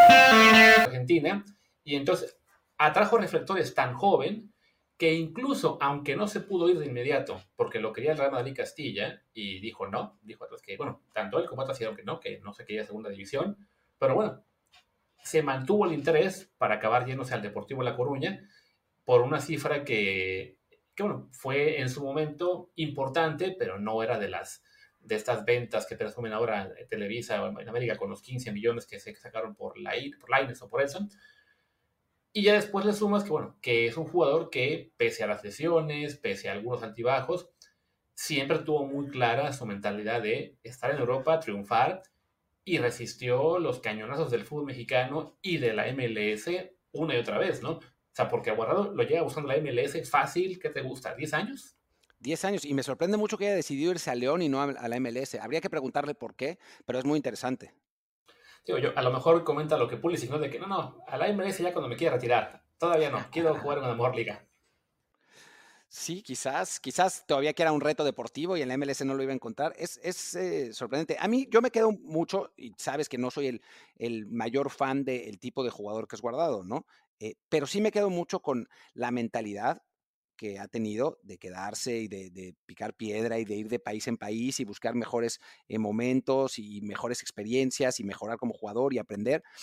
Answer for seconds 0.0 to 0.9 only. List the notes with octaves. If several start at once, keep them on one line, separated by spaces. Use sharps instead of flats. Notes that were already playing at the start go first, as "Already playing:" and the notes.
Already playing: F5
C4
A3
A3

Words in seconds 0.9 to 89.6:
Argentina, y entonces atrajo reflectores tan joven que incluso, aunque no se pudo ir de inmediato, porque lo quería el Real Madrid Castilla, y dijo no, dijo que, bueno, tanto él como otros dijeron que no, que no se quería segunda división, pero bueno, se mantuvo el interés para acabar yéndose al Deportivo La Coruña, por una cifra que, bueno, fue en su momento importante, pero no era de las de estas ventas que presumen ahora Televisa en América con los 15 millones que se sacaron por, la, por Lines o por Edson. Y ya después le sumas que, bueno, que es un jugador que, pese a las lesiones, pese a algunos altibajos, siempre tuvo muy clara su mentalidad de estar en Europa, triunfar, y resistió los cañonazos del fútbol mexicano y de la MLS una y otra vez, ¿no? Sea, porque Guardado lo llega buscando la MLS fácil, ¿qué te gusta? ¿10 años? 10 años. Y me sorprende mucho que haya decidido irse a León y no a la MLS. Habría que preguntarle por qué, pero es muy interesante. Digo, yo, a lo mejor comenta lo que Pulisic, ¿no? De que no, no, a la MLS ya cuando me quiera retirar. Todavía no, quiero jugar en la mejor liga. Sí, quizás, quizás todavía que era un reto deportivo y en la MLS no lo iba a encontrar. Es, es eh, sorprendente. A mí, yo me quedo mucho, y sabes que no soy el, el mayor fan del tipo de jugador que es guardado, ¿no? Eh, pero sí me quedo mucho con la mentalidad que ha tenido de quedarse y de, picar piedra y de ir de país en país y buscar mejores eh, momentos y mejores experiencias y mejorar como jugador y aprender.